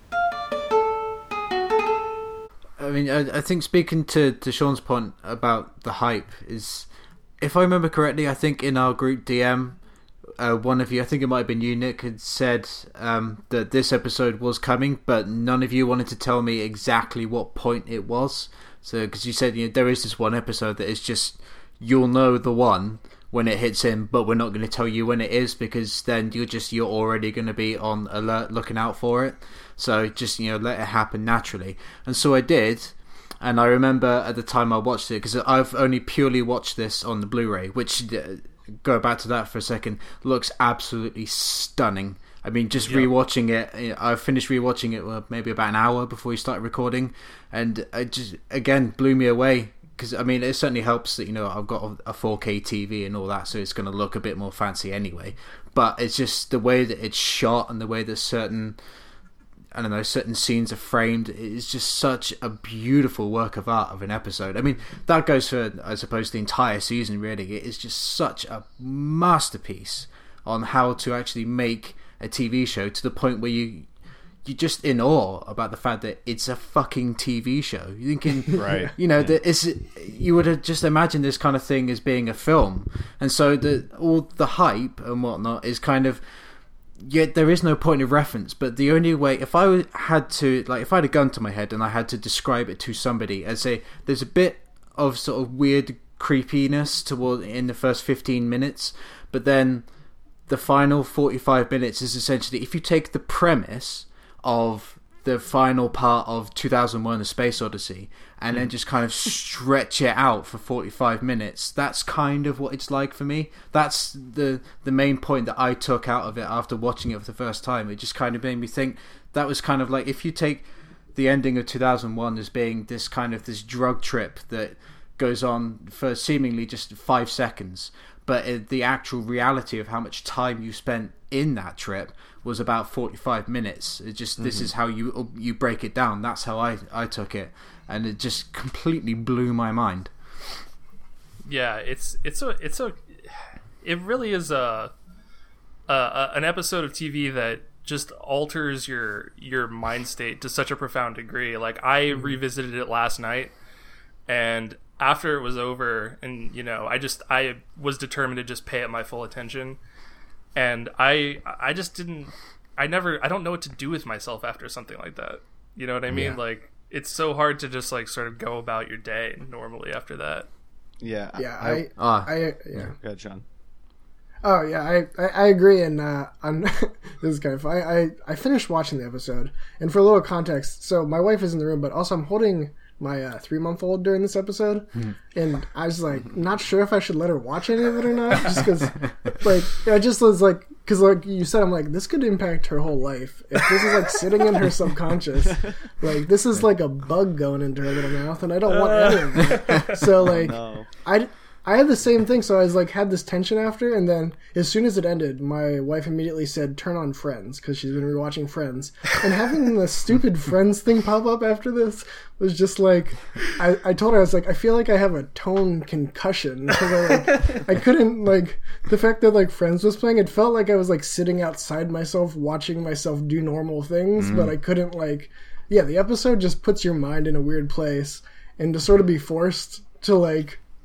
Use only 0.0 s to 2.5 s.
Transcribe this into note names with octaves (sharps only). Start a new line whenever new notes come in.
F5
D5
D5
A4
G#4
F#4
A4
G#4
A4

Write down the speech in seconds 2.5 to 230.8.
I mean, I, I think speaking to, to Sean's point about the hype is, if I remember correctly, I think in our group DM, uh, one of you, I think it might have been you, Nick, had said um, that this episode was coming, but none of you wanted to tell me exactly what point it was. So, because you said you know, there is this one episode that is just you'll know the one when it hits in, but we're not going to tell you when it is because then you're just you're already going to be on alert, looking out for it. So just you know let it happen naturally. And so I did, and I remember at the time I watched it because I've only purely watched this on the Blu-ray, which uh, go back to that for a second looks absolutely stunning. I mean, just Yeah. rewatching it, I finished rewatching it maybe about an hour before we started recording, and it just again blew me away because I mean, it certainly helps that you know I've got a 4K TV and all that, so it's going to look a bit more fancy anyway. But it's just the way that it's shot and the way that certain I don't know, certain scenes are framed. It's just such a beautiful work of art of an episode. I mean, that goes for, I suppose, the entire season, really. It is just such a masterpiece on how to actually make a TV show to the point where you. You're just in awe about the fact that it's a fucking TV show. You're thinking, Right. You know, that it's you would have just imagined this kind of thing as being a film, and so the all the hype and whatnot is kind of yeah, there is no point of reference, but the only way, if I had to, like, if I had a gun to my head and I had to describe it to somebody, I'd say there's a bit of sort of weird creepiness toward in the first 15 minutes, but then the final 45 minutes is essentially if you take the premise of the final part of 2001 the Space Odyssey and then hmm. just kind of stretch it out for 45 minutes. That's kind of what it's like for me. That's the the main point that I took out of it after watching it for the first time. It just kind of made me think that was kind of like if you take the ending of 2001 as being this kind of this drug trip that goes on for seemingly just 5 seconds but the actual reality of how much time you spent in that trip was about 45 minutes. It just this mm-hmm. is how you you break it down. That's how I I took it. And it just completely blew my mind. Yeah it's it's a it's a it really is a, a, a an episode of tv that just alters your your mind state to such a profound degree. Like i mm-hmm. revisited it last night and after it was over and you know i just i was determined to just pay it my full attention and i i just didn't i never i don't know what to do with myself after something like that you know what i mean Yeah. like it's so hard to just like sort of go about your day normally after that Yeah. Yeah, I, Ah. I, yeah. Go ahead, Sean. Oh yeah, I, I, I agree. And uh, on this is kind of fun. I, I I finished watching the episode, and for a little context, so my wife is in the room, but also I'm holding my uh, three month old during this episode, and I was like not sure if I should let her watch any of it or not, just because like I just was like because like you said, I'm like this could impact her whole life if this is like sitting in her subconscious, like this is like a bug going into her little mouth, and I don't want any of it. So like. No. I, I had the same thing, so I was like had this tension after, and then as soon as it ended, my wife immediately said, "Turn on Friends" because she's been rewatching Friends, and having the stupid Friends thing pop up after this was just like, I, I told her I was like, I feel like I have a tone concussion because I like I couldn't like the fact that like Friends was playing, it felt like I was like sitting outside myself watching myself do normal things, mm-hmm. but I couldn't like, yeah, the episode just puts your mind in a weird place, and to sort of be forced to like